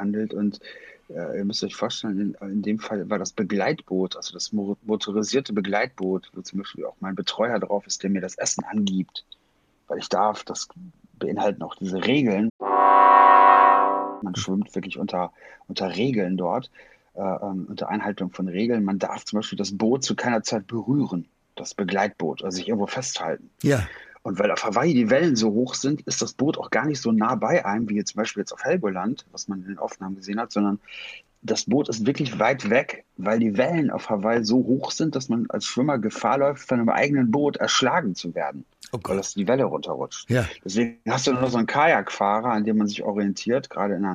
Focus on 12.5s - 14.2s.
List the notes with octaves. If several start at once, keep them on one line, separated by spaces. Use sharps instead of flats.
G2 C4 F#4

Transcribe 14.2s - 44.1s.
Man schwimmt wirklich unter, unter Regeln dort, äh, ähm, unter Einhaltung von Regeln. Man darf zum Beispiel das Boot zu keiner Zeit berühren, das Begleitboot, also sich irgendwo festhalten. Ja. Und weil auf Hawaii die Wellen so hoch sind, ist das Boot auch gar nicht so nah bei einem, wie jetzt zum Beispiel jetzt auf Helgoland, was man in den Aufnahmen gesehen hat, sondern das Boot ist wirklich weit weg, weil die Wellen auf Hawaii so hoch sind, dass man als Schwimmer Gefahr läuft, von einem eigenen Boot erschlagen zu werden, oh weil das die Welle runterrutscht. Ja. Deswegen hast du nur so einen Kajakfahrer, an dem man sich orientiert, gerade in der